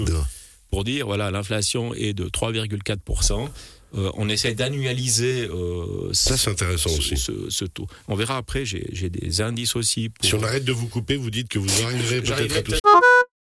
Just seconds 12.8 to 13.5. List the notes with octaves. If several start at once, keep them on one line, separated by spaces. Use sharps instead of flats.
G#4
F4
B4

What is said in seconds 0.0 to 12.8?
Deux. pour dire voilà l'inflation est de 3,4%. Euh, on essaie d'annualiser euh, Ça, ce, c'est intéressant ce- aussi. ce- ce taux. On verra après, j'ai des indices aussi. Pour... Si on arrête de vous couper, vous dites que vous arriverez peut-être à tout ça.